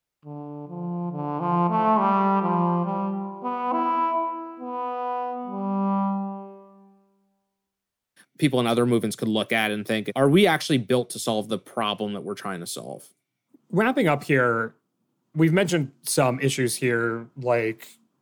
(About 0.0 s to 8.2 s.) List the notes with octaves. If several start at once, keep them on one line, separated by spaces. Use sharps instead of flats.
D3
F3
D3
F3
A3
G3
F3
G3
B3
E4
B3
G3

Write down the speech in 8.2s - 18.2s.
people in other movements could look at and think, are we actually built to solve the problem that we're trying to solve? Wrapping up here, we've mentioned some issues here like